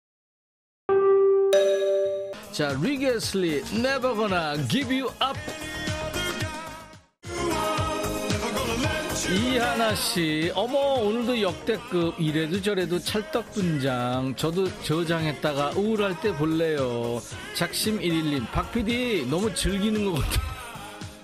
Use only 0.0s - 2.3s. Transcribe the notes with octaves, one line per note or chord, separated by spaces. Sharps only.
G4
D5